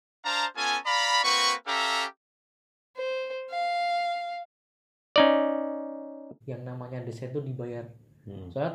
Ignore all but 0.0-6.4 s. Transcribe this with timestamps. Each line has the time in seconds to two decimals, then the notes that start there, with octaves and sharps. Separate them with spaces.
0.25 D4 C5 F5 A5 A#5
0.57 B3 C#4 F4 A4 G#5
0.86 D5 F5 A#5 B5
1.24 A#3 C4 F#4 B4 C#6
1.67 C#4 G4 A4 E5 F5 A#5
2.96 C5
3.50 F5
5.16 C#4 D#4 D5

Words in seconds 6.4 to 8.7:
yang namanya desain tuh dibayar Hmm. soalnya